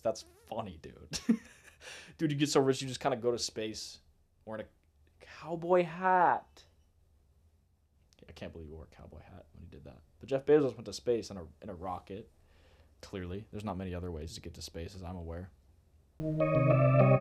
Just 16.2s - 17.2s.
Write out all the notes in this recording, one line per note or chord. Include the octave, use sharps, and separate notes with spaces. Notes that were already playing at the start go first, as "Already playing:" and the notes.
Already playing: D#3
C#5 D#5
C3
D5 E5
G3 C#5 D#5